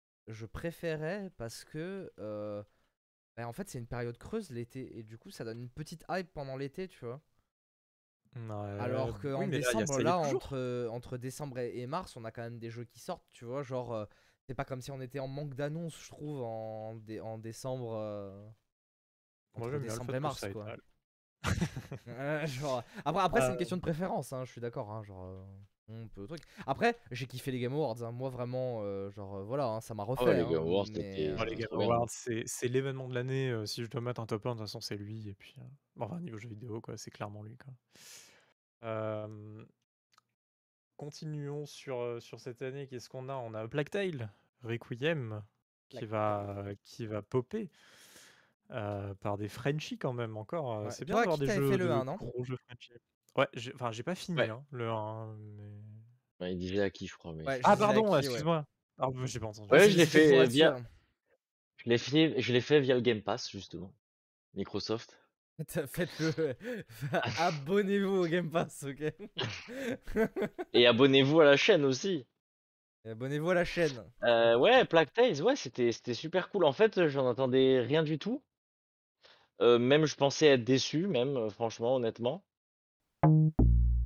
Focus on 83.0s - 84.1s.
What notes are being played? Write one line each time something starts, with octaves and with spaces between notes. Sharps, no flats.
D#3
A#1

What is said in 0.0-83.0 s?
je préférais parce que, bah, en fait, c'est une période creuse l'été, et du coup, ça donne une petite hype pendant l'été, tu vois. Ouais, Alors oui, y a- décembre, là, toujours. entre, entre décembre et, et mars, on a quand même des jeux qui sortent, tu vois. Genre, euh, c'est pas comme si on était en manque d'annonces, je trouve, en, dé- en décembre. euh, entre décembre et que mars, quoi. Euh, genre, après, après c'est une Euh. question de préférence, hein, je suis d'accord. Hein, genre, euh, on peut truc. Après, j'ai kiffé les Game Awards. hein, moi, vraiment, euh, genre, euh, voilà, hein, ça m'a refait. les hein, Game Awards, mais, c'était- euh, Oh, les Euh, Game. Awards, c'est l'événement de l'année. euh, si je dois mettre un top 1, de toute façon, c'est lui. Et puis, euh, bon, enfin, niveau jeu vidéo, quoi, c'est clairement lui. Quoi. Euh, continuons sur, euh, sur cette année. Qu'est-ce qu'on a? On a Black Tail, Requiem, qui Black va, qui va popper. euh, par des Frenchies quand même encore. euh, Ouais. C'est bien d'avoir des jeux, fait le de 1, non? gros jeux Frenchies. Ouais, j'ai- enfin j'ai pas fini Ouais. hein, le 1, mais... Ouais, il disait à qui, je crois. Mais... Ouais, Ah pardon, à qui, ouais. excuse-moi. Ah, bah, j'ai pas entendu. Ouais, je l'ai c'était pour fait être via- sûr. Je l'ai fait, je l'ai fait via le Game Pass, justement. Microsoft. Faites-le. Abonnez-vous au Game Pass, ok Et abonnez-vous à la chaîne aussi. Et Abonnez-vous à la chaîne. Euh, ouais, Plague Tales, ouais, c'était c'était super cool. En fait, j'en attendais rien du tout. Euh, même je pensais être déçu, même, euh, franchement, honnêtement.